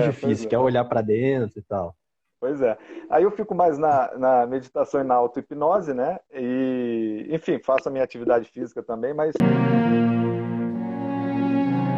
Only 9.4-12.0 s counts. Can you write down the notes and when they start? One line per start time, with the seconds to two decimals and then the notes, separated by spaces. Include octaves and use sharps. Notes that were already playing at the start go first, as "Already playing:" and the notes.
Already playing: C3 D#3 F#3 A#3
9.85 A#2 F3
10.75 A#2 F#3 C#4
11.67 C3 D#3 F#3